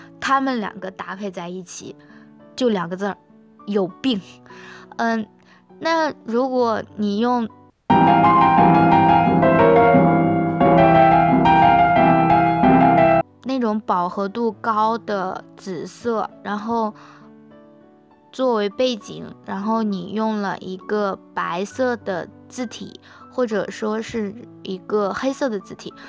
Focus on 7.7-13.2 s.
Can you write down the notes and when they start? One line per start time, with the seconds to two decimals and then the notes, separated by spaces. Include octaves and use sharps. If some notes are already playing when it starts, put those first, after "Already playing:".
7.90 G#1 G2 E3 G5 A#5
8.07 F5 G#5
8.23 G#5 C6
8.41 G5 A#5
8.58 G#1 G2 E3 F5 G#5
8.74 F5 G#5
8.91 G5 A#5
9.08 F5 G#5
9.26 G#1 G2 E3
9.42 C5 E5
9.59 A#4 C#5
9.76 C#5 F5
9.93 G#1 G2 E3
10.60 C2 C3 E3 C#5 F5
10.78 E5 G5
10.94 E5 G5
11.11 F5 G#5
11.28 C2 C3 E3
11.45 G5 A#5
11.62 F5 G#5
11.79 F5 G#5
11.96 C2 C3 E3 E5 G5
12.30 F5 G#5
12.63 C2 C3 E3 E5 G5
12.80 F5 G#5
12.97 E5 G5